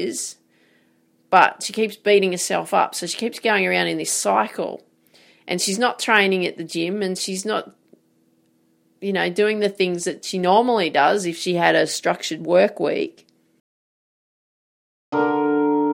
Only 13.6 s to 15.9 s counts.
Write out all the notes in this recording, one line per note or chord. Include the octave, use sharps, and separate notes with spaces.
D3 A#4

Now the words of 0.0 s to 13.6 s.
is. But she keeps beating herself up. So she keeps going around in this cycle. And she's not training at the gym and she's not you know, doing the things that she normally does if she had a structured work week.